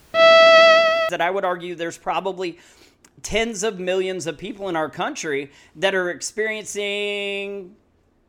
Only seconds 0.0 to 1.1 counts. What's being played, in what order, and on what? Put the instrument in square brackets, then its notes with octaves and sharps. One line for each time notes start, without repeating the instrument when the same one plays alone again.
[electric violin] E5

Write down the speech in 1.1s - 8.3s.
that I would argue there's probably tens of millions of people in our country that are experiencing